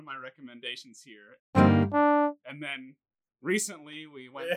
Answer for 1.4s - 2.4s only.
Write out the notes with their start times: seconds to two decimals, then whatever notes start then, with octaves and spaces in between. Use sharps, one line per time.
1.55 G2 D3 G3 A#3 C4 D#4
1.93 D4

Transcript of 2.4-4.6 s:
And then recently we went Yeah.